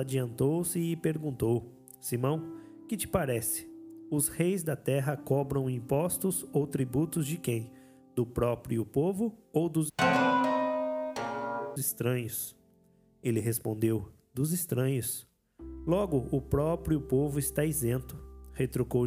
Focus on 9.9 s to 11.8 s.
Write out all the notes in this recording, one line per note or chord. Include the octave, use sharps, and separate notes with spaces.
F3 A3 C4 C#5 F#5
B3 D4 B4
D#4
A#2 C#3